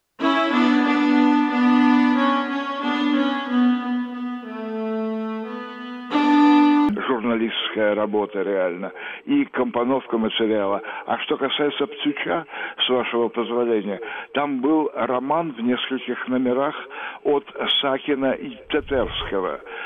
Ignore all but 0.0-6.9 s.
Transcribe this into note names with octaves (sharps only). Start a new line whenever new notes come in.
C#4 E4
B3 D4
B3 D4
B3 D4
C#4
C#4
B3 D4
C#4
B3
B3
B3
A3
B3
B3 D4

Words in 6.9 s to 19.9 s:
журналистская работа реально, и компоновка материала. А что касается Птюча, с вашего позволения, там был роман в нескольких номерах от Сакина и Тетерского.